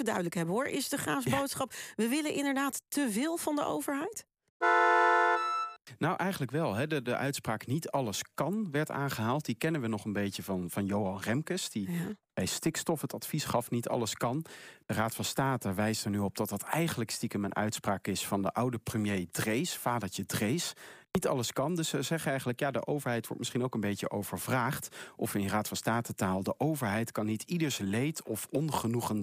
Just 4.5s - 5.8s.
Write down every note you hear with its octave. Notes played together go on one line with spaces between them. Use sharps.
F4 A4 B4 F5
E6